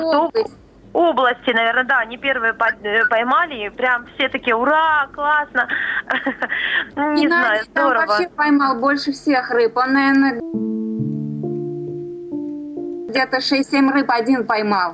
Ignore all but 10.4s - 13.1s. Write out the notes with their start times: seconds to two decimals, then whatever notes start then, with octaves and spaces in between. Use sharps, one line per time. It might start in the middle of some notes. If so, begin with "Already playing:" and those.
Already playing: E4
10.54 A3
10.99 D3
11.43 F4
11.88 F4
12.32 D4
12.77 F4